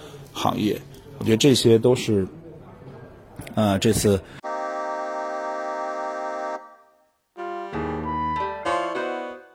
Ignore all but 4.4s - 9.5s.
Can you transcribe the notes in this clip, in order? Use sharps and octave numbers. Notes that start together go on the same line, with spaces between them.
A#3 C4 D#4 G4
G3 F4
D#2 A2 E3 G#4
B5
G3 A3
F3 E4 F4 C#5 D5 F5 C#6
B3 F#4 C5 D#5